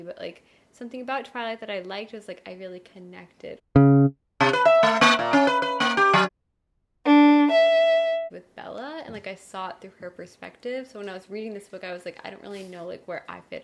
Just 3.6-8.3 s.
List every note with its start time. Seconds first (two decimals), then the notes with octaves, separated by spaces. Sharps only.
3.76 C#3
4.41 C3
4.53 B4
4.65 E5
4.83 A3
5.01 A#3
5.19 A#2
5.33 C#4
5.47 B4
5.62 B4
5.80 A#3
5.97 G4
6.14 F#3
7.06 D4
7.52 E5